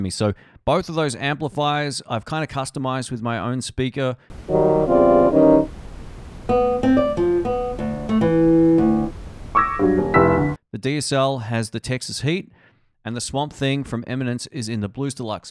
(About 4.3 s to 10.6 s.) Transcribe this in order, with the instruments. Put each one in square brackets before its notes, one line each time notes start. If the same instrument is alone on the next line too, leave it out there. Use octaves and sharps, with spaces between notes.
[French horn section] D#3 F#3 G3
E2 C#3 G3 C4 F4 D5
D#3 E3 G3 C#4 D#4
[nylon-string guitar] B3
C4
D5
F3
B3
D2
A3
E3
D2
[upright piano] C#6 D6 E6 G#6 A#6
G2 F#3
D#1
F1 E4 G4 E6 B6
D2